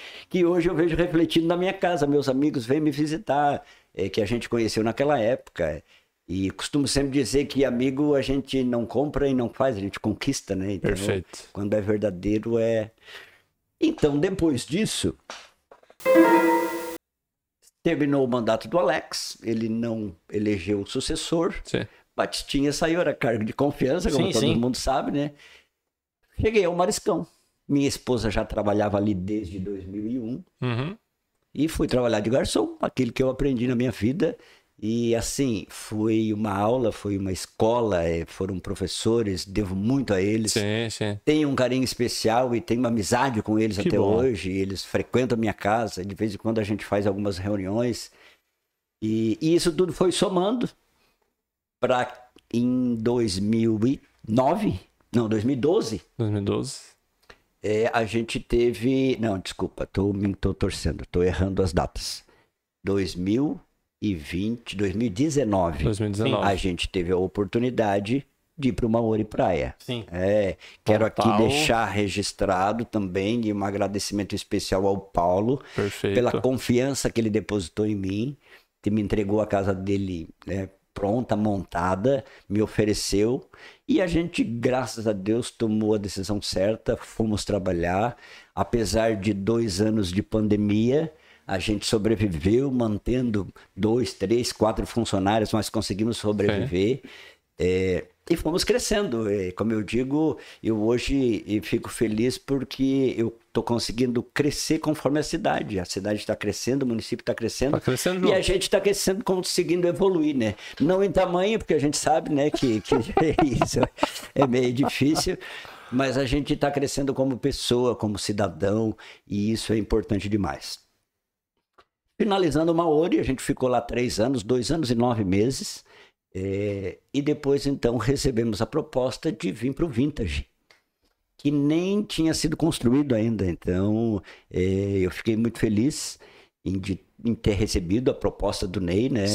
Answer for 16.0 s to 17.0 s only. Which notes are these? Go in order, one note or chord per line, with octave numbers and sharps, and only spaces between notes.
C5
E4
A#4
B4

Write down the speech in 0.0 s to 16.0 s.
que hoje eu vejo refletido na minha casa. Meus amigos vêm me visitar, eh, que a gente conheceu naquela época. E costumo sempre dizer que amigo a gente não compra e não faz, a gente conquista, né? Então, Perfeito. Quando é verdadeiro é. Então, depois disso,